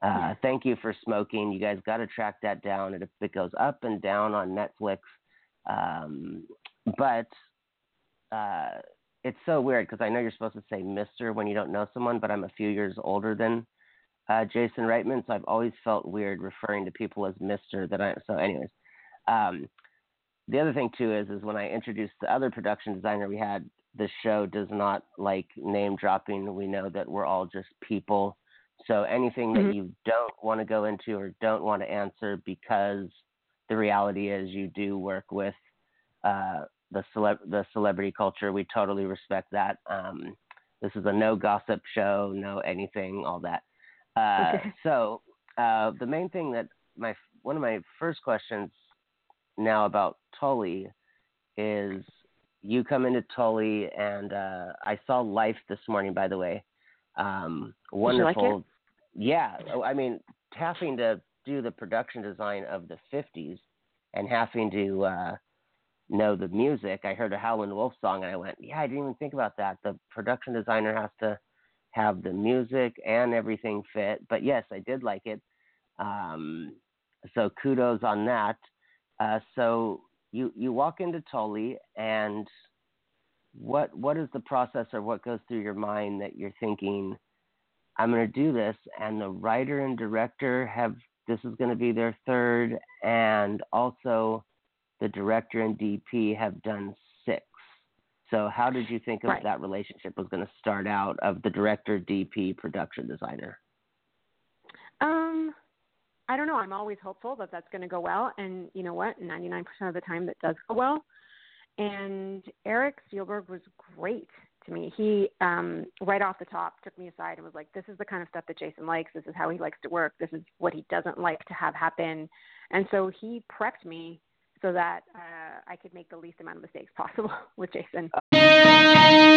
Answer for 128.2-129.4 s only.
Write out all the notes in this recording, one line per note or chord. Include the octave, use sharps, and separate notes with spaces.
D#4
D#4
D#4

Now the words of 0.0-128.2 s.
Uh, thank you for smoking. You guys got to track that down. It, it goes up and down on Netflix, um, but uh, it's so weird because I know you're supposed to say Mister when you don't know someone, but I'm a few years older than uh, Jason Reitman, so I've always felt weird referring to people as Mister. That I so, anyways. Um, the other thing too is is when I introduced the other production designer we had, the show does not like name dropping. We know that we're all just people. So anything Mhm. that you don't want to go into or don't want to answer because the reality is you do work with uh, the celeb the celebrity culture. We totally respect that. Um, this is a no gossip show, no anything, all that. Uh, Okay. So uh, the main thing that my one of my first questions now about Tully is you come into Tully and uh, I saw Life this morning, by the way. Um, you like wonderful. Yeah, oh, I mean, having to do the production design of the 50s and having to uh, know the music. I heard a Howlin' Wolf song and I went, yeah, I didn't even think about that. The production designer has to have the music and everything fit. But yes, I did like it. Um, so kudos on that. Uh, so you you walk into Tully and what what is the process or what goes through your mind that you're thinking I'm going to do this and the writer and director have this is going to be their third and also the director and DP have done six. So how did you think of Right. that relationship was going to start out of the director, DP, production designer? Um, I don't know. I'm always hopeful that that's going to go well, and you know what? 99% of the time, that does go well. And Eric Steelberg was great to me. He um, right off the top took me aside and was like, "This is the kind of stuff that Jason likes. This is how he likes to work. This is what he doesn't like to have happen." And so he prepped me so that uh, I could make the least amount of mistakes possible with Jason.